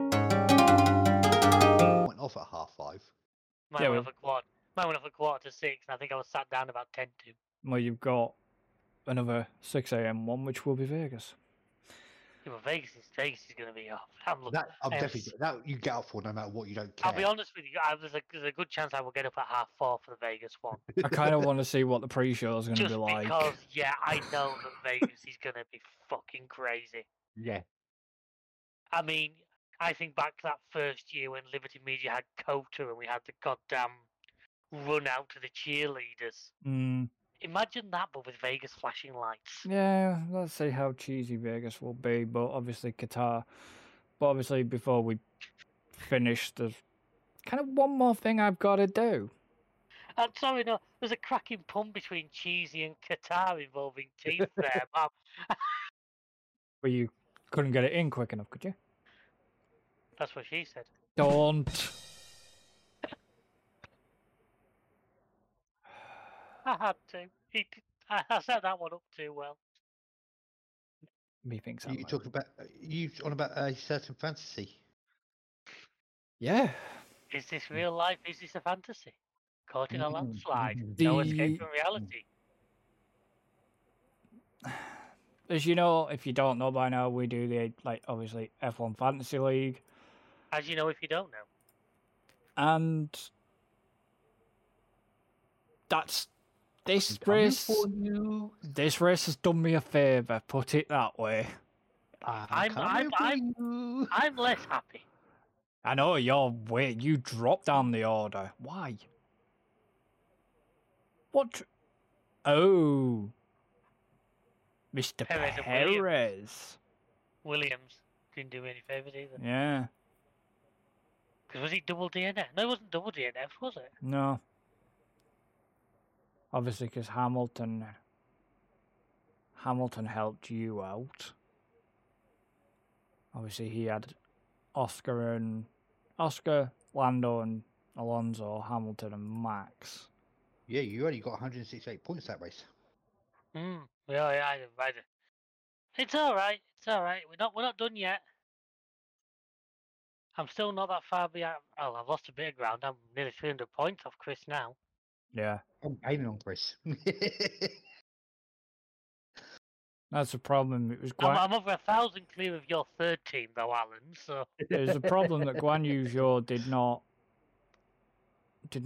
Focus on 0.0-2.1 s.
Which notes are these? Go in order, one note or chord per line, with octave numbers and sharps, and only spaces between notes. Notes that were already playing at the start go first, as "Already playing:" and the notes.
Already playing: C#4 A#4
G#2 C#5
G3
C#4 G4
F4
G2
F4
G2
G3
A#3 G#4
A#4
G2 G4
G#4
D#4 G4
F3